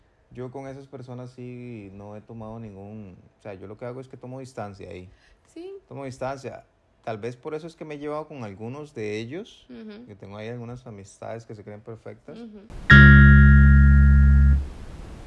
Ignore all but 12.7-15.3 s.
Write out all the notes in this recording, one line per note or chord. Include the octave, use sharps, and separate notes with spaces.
C#2 F6 G#6 A#6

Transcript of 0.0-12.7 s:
Yo con esas personas sí no he tomado ningún... O sea, yo lo que hago es que tomo distancia ahí. Sí. Tomo distancia. Tal vez por eso es que me he llevado con algunos de ellos. Que tengo ahí algunas amistades que se creen perfectas.